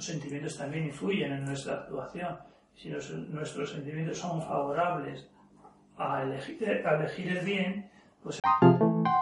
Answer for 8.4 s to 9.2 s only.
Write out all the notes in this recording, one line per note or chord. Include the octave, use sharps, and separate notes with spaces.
G5 A#5 C6 D#6
C3 F3 G#4 A5 F6
E3 A3
F#5 G5 C6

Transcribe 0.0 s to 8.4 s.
sentimientos también influyen en nuestra actuación. Si nuestros sentimientos son favorables a elegir, el bien, pues